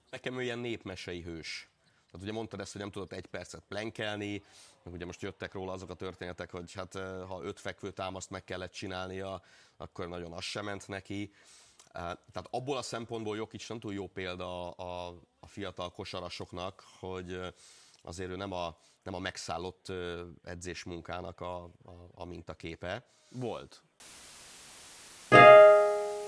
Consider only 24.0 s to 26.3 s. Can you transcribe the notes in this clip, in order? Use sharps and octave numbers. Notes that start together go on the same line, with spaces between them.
G#4 D#5 F5